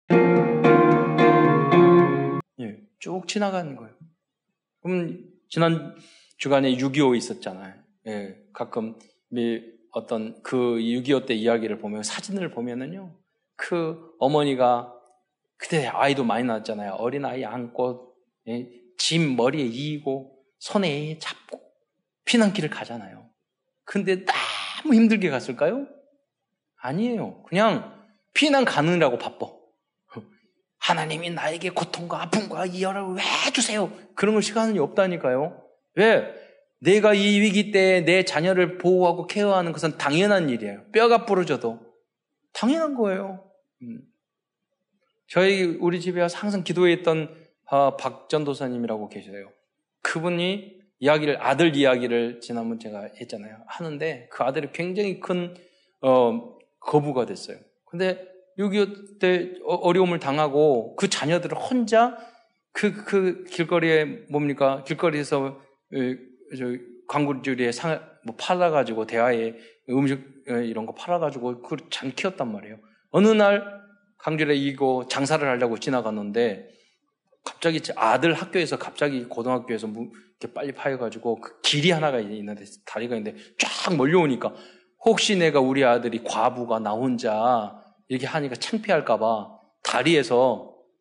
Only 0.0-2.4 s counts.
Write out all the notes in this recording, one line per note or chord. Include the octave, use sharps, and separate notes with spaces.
F3 A#3 C#4
D#2
D#3 A#3 C#4 F4
D#2
D#3 A#3 C#4 F4
C#3
F3 C#4 F4
C#3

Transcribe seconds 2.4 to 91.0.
예, 쭉 지나가는 거예요. 그럼 지난 주간에 6.25 있었잖아요. 예, 가끔 어떤 그 6.25 때 이야기를 보면 사진을 보면은요, 그 어머니가 그때 아이도 많이 낳았잖아요. 어린 아이 안고 예, 짐 머리에 이고 손에 잡고 피난길을 가잖아요. 근데 너무 힘들게 갔을까요? 아니에요. 그냥 피난 가느라고 바빠. 하나님이 나에게 고통과 아픔과 이열을 왜 주세요? 그런 걸 시간이 없다니까요. 왜? 내가 이 위기 때 내 자녀를 보호하고 케어하는 것은 당연한 일이에요. 뼈가 부러져도. 당연한 거예요. 음. 저희, 우리 집에 항상 기도했던 어, 박전도사님이라고 계셔요. 그분이 이야기를, 아들 이야기를 지난번 제가 했잖아요. 하는데 그 아들이 굉장히 큰, 어, 거부가 됐어요. 근데 6.25 때 어, 어려움을 당하고 그 자녀들을 혼자 그, 그 길거리에 뭡니까? 길거리에서 저 광고줄에 상, 뭐 팔아가지고 대하에 음식 이런 거 팔아가지고 그걸 잘 키웠단 말이에요. 어느 날 강줄에 이고 장사를 하려고 지나갔는데 갑자기 아들 학교에서 갑자기 고등학교에서 이렇게 빨리 파여가지고 그 길이 하나가 있는데 다리가 있는데 쫙 몰려오니까 혹시 내가 우리 아들이 과부가 나 혼자 이렇게 하니까 창피할까봐 다리에서